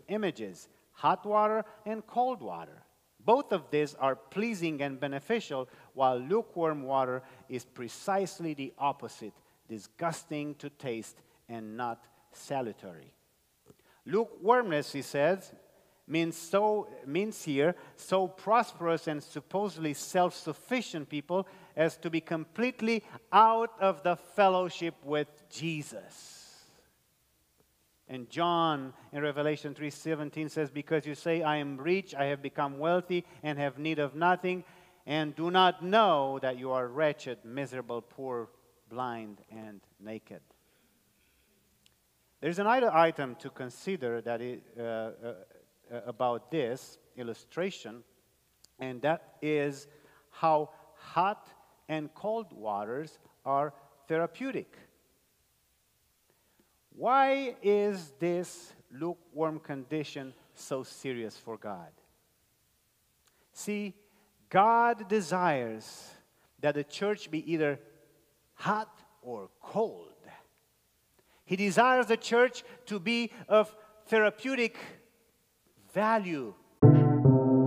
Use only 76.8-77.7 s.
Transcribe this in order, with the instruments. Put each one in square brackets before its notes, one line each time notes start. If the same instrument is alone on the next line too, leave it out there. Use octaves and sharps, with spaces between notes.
[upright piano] B2 B3 E4 [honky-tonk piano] D3
[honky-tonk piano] C3